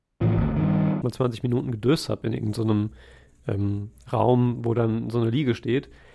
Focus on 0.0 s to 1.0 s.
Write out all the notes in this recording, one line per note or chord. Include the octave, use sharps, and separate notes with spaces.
A2 E3 F3
G#1 D2
G2 D#3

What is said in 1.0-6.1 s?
mal 20 Minuten gedöst habe in irgendeinem ähm, Raum, wo dann so eine Liege steht.